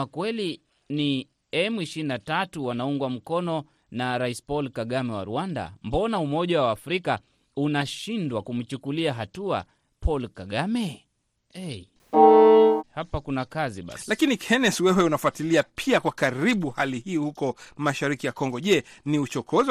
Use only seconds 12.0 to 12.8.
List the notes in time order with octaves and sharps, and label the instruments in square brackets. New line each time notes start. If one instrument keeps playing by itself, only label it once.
[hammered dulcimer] D#3 [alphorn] A3